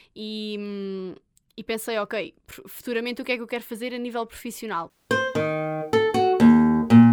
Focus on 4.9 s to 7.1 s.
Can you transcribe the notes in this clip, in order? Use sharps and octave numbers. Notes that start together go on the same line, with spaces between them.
C5
D#3
A4
F#4
D#2
A#2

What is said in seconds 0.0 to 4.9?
e, hum, e pensei, ok, futuramente o que é que eu quero fazer a nível profissional?